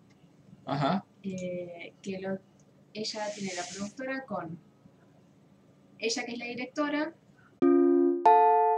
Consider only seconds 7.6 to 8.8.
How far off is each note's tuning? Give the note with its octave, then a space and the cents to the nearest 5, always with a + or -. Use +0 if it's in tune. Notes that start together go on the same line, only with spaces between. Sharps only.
C#4 +0 F4 +0
A4 +0 F5 +25 A5 +0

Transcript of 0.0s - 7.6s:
Ajá. eh, que lo, ella tiene la productora con ella que es la directora